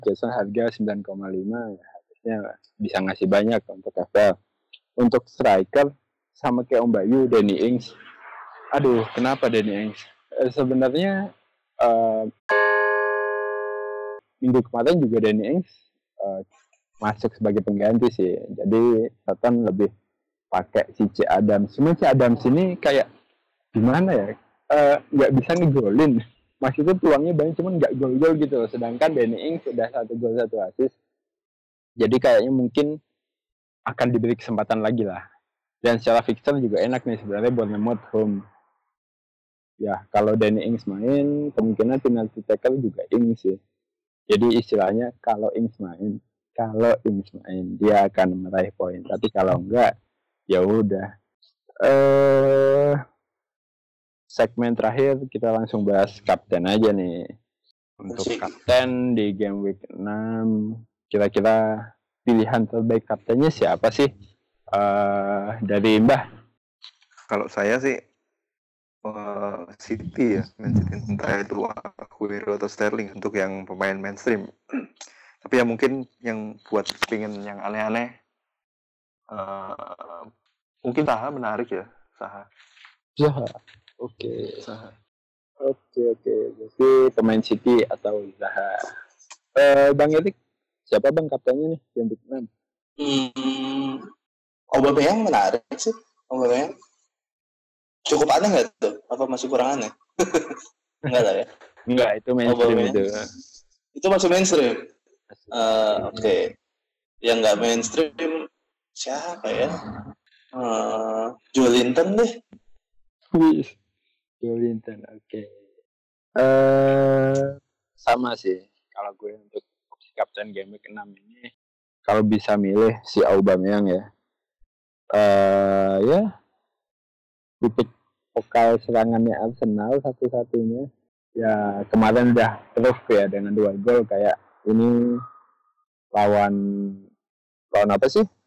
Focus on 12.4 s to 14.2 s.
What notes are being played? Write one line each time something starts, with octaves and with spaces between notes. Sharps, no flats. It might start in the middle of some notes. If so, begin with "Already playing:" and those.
G#4 C5 D#5 A5 C6 G#6